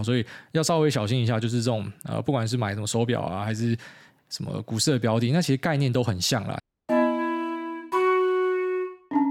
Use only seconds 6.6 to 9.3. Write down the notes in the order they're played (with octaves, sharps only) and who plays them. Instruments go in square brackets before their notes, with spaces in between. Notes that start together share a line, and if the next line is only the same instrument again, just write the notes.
[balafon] B3 D#5 [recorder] E4
[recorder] F#4 [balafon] B5 C#6
[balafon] C#4 D4 A5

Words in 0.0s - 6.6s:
所以要稍微小心一下，就是这种呃，不管是买什么手表啊，还是。什么股市的标的，那其实概念都很像啦。